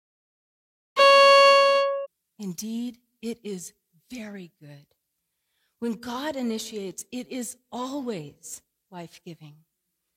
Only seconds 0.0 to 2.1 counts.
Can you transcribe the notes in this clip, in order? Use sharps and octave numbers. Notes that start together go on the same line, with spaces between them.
C#5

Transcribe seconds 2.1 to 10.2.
Indeed, it is very good. When God initiates, it is always life giving.